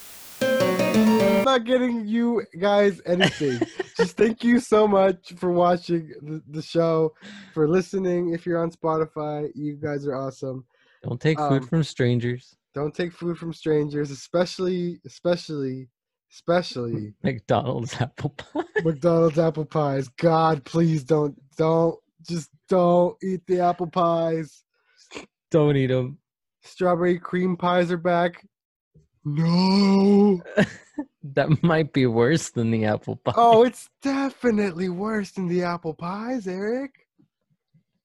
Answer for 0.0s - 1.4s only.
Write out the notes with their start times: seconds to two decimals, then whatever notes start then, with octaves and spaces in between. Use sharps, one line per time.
0.41 C4
0.60 F#3
0.79 D#4
0.94 A3
1.07 A#5
1.20 G3